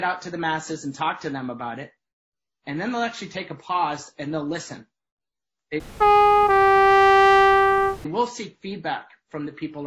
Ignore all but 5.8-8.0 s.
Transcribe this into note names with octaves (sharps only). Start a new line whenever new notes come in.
G#4
G4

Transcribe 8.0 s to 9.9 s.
will seek feedback from the people